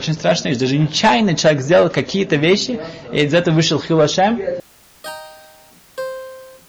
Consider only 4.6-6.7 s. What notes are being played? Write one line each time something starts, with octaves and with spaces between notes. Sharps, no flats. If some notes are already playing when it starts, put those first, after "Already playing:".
D#5 G5 A#5
C5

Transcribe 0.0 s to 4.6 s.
очень страшная вещь. Даже нечаянно человек сделал какие-то вещи, и из этого вышел хилашем.